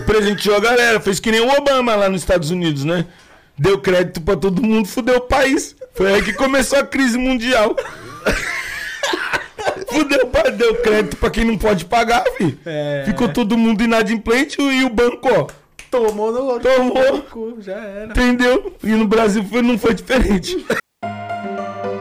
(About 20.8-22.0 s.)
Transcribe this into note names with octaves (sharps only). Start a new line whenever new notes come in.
G#2 F5
F5
G3
D5
G3 B4